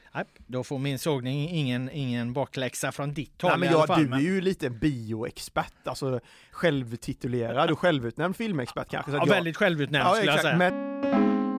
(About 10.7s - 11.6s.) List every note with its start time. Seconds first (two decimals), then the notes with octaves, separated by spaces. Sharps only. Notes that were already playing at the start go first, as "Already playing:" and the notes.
Already playing: G#3 B3 C#4
11.03 C#4
11.12 G#3 B3 C4 D#4 G#4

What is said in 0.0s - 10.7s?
nej, då får min sågning ingen, ingen bakläxa från ditt håll Nej men i alla jag, fall. du är ju lite bioexpert, alltså självtitulerad och självutnämnd filmexpert kanske. Så ja, jag, väldigt självutnämnd Ja skulle jag exakt, säga.